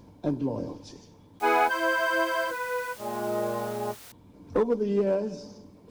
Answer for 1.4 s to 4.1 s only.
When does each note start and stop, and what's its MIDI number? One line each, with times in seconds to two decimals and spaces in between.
1.42 1.67 59
1.42 1.67 64
1.42 1.67 68
1.42 1.67 78
1.42 1.67 80
1.69 2.50 64
1.69 2.50 72
1.69 2.50 91
2.51 2.92 71
2.98 3.91 46
2.98 3.91 56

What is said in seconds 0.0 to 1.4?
and loyalty.